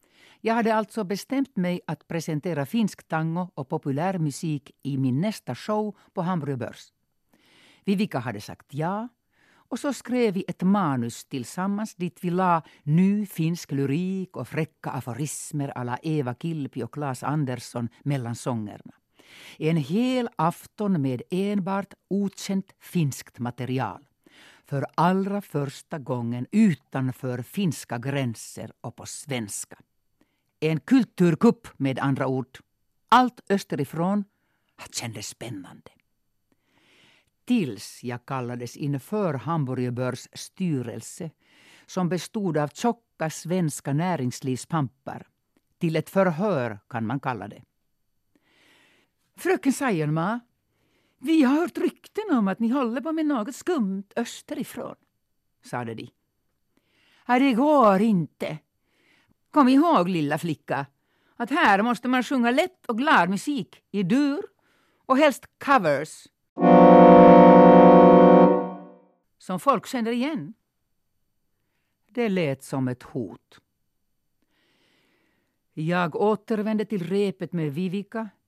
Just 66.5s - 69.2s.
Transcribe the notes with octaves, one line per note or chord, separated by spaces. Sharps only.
F3 F#3 B3 D4 F4 F#4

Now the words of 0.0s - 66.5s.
Jag hade alltså bestämt mig att presentera finsk tango och populärmusik i min nästa show på Hamburg Börs. Vivica hade sagt ja och så skrev vi ett manus tillsammans dit vi la ny finsk lyrik och fräcka aforismer alla Eva Kilpi och Claes Andersson mellan sångerna. En hel afton med enbart okänt finskt material. För allra första gången utanför finska gränser och på svenska. En kulturkupp med andra ord. Allt österifrån kändes spännande tills jag kallades inför Hamburgerbörs styrelse som bestod av tjocka svenska näringslivspampar. Till ett förhör kan man kalla det. Fröken Sajenma, vi har hört rykten om att ni håller på med något skumt österifrån, sade de. Ja, det går inte. Kom ihåg, lilla flicka, att här måste man sjunga lätt och glad musik i dur och helst covers